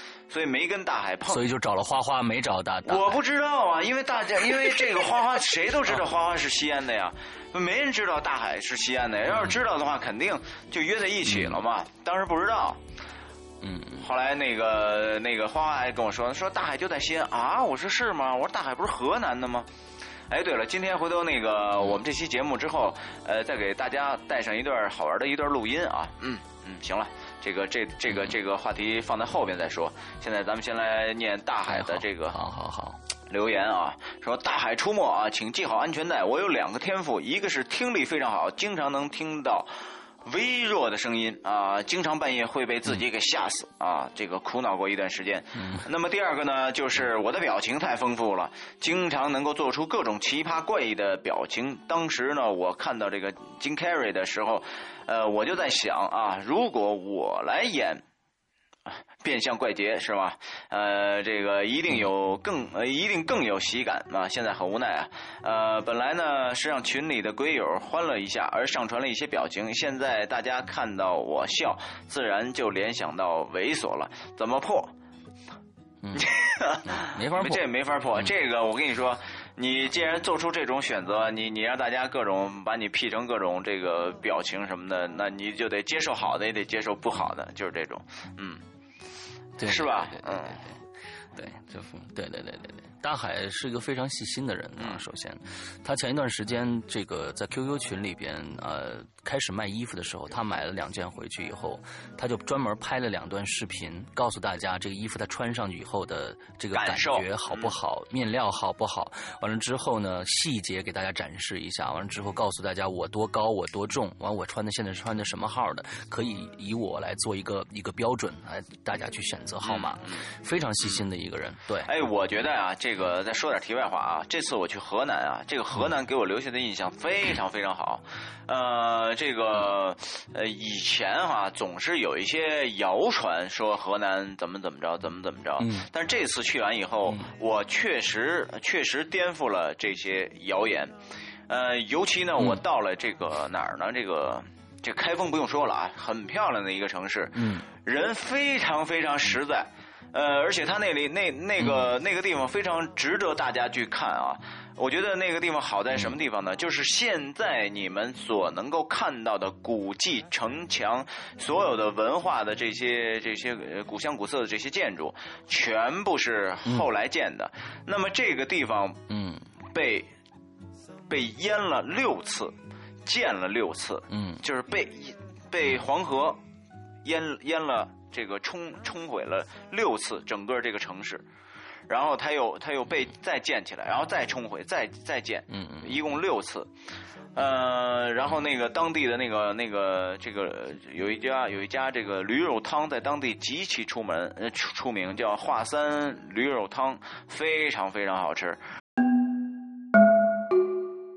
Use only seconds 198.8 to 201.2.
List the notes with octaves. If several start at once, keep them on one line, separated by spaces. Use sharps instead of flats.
B3
G#3
F#4